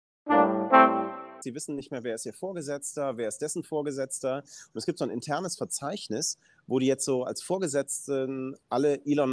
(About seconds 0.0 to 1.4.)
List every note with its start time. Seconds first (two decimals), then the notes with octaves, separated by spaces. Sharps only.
0.29 A2 G3 A#3 D4
0.71 A2 G3 A3 C4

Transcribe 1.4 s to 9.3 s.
Sie wissen nicht mehr, wer ist ihr Vorgesetzter, wer ist dessen Vorgesetzter. Und es gibt so ein internes Verzeichnis, wo die jetzt so als Vorgesetzten alle Elon